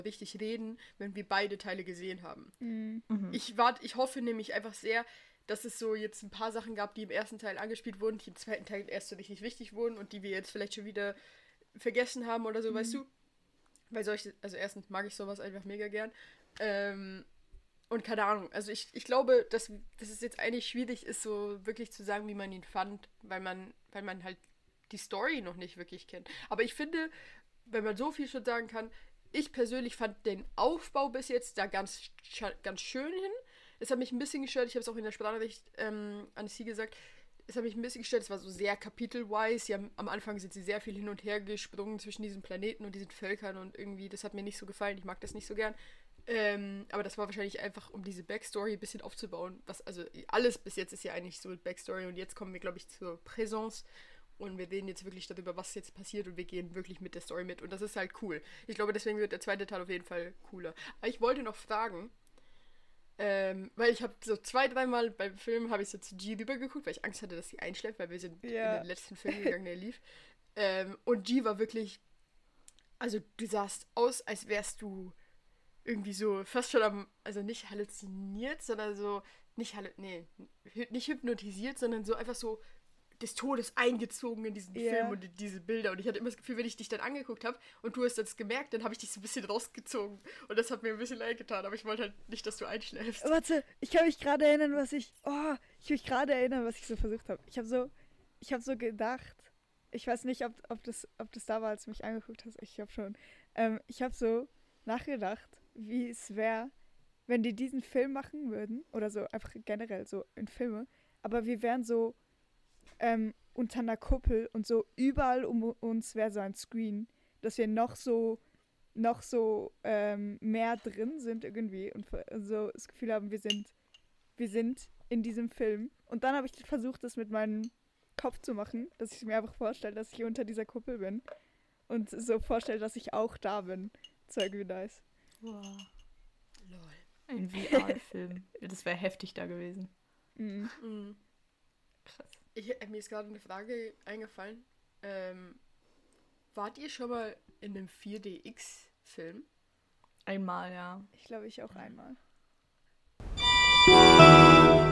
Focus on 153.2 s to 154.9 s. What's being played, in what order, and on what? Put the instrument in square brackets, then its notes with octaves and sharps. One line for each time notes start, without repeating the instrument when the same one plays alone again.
[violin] B5 D6
[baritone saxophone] E2 [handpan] F#4
[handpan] D#3 [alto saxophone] E5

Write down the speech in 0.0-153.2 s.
richtig reden, wenn wir beide Teile gesehen haben. Ich warte, ich hoffe nämlich einfach sehr, dass es so jetzt ein paar Sachen gab, die im ersten Teil angespielt wurden, die im zweiten Teil erst so richtig wichtig wurden und die wir jetzt vielleicht schon wieder vergessen haben oder so, weißt du? Weil solche, also erstens mag ich sowas einfach mega gern. Ähm, und keine Ahnung, also ich, ich glaube, dass, dass es jetzt eigentlich schwierig ist, so wirklich zu sagen, wie man ihn fand, weil man, weil man halt die Story noch nicht wirklich kennt. Aber ich finde, wenn man so viel schon sagen kann, ich persönlich fand den Aufbau bis jetzt da ganz, ganz schön hin. Es hat mich ein bisschen gestört, ich habe es auch in der Sprachnachricht ähm, an Sie gesagt, es hat mich ein bisschen gestört, es war so sehr kapitelwise. Haben, am Anfang sind sie sehr viel hin und her gesprungen zwischen diesen Planeten und diesen Völkern und irgendwie, das hat mir nicht so gefallen, ich mag das nicht so gern. Ähm, aber das war wahrscheinlich einfach, um diese Backstory ein bisschen aufzubauen. Was, also alles bis jetzt ist ja eigentlich so Backstory und jetzt kommen wir, glaube ich, zur Präsence und wir reden jetzt wirklich darüber, was jetzt passiert und wir gehen wirklich mit der Story mit und das ist halt cool. Ich glaube, deswegen wird der zweite Teil auf jeden Fall cooler. Aber ich wollte noch fragen, ähm, weil ich habe so zwei, dreimal beim Film habe ich so zu G rübergeguckt, weil ich Angst hatte, dass sie einschläft, weil wir sind Ja. in den letzten Film gegangen, der lief. Ähm, und G war wirklich, also du sahst aus, als wärst du irgendwie so fast schon am, also nicht halluziniert, sondern so, nicht hallu nee, nicht hypnotisiert, sondern so einfach so des Todes eingezogen in diesen Ja. Film und in diese Bilder. Und ich hatte immer das Gefühl, wenn ich dich dann angeguckt habe und du hast das gemerkt, dann habe ich dich so ein bisschen rausgezogen. Und das hat mir ein bisschen leid getan, aber ich wollte halt nicht, dass du einschläfst. Warte, ich kann mich gerade erinnern, was ich. Oh, ich kann mich gerade erinnern, was ich so versucht habe. Ich habe so. Ich habe so gedacht. Ich weiß nicht, ob, ob, das, ob das da war, als du mich angeguckt hast. Ich glaube schon. Ähm, ich habe so nachgedacht, wie es wäre, wenn die diesen Film machen würden. Oder so einfach generell so in Filme. Aber wir wären so ähm, unter einer Kuppel und so überall um uns wäre so ein Screen, dass wir noch so noch so ähm, mehr drin sind irgendwie und so das Gefühl haben, wir sind wir sind in diesem Film. Und dann habe ich versucht, das mit meinem Kopf zu machen, dass ich mir einfach vorstelle, dass ich unter dieser Kuppel bin und so vorstelle, dass ich auch da bin. Das war irgendwie nice. Wow. Lol. Ein VR-Film. das wäre heftig da gewesen. Mhm. Mhm. Krass. Ich, äh, mir ist gerade eine Frage eingefallen. Ähm, wart ihr schon mal in einem 4DX-Film? Einmal, ja. Ich glaube, ich auch einmal.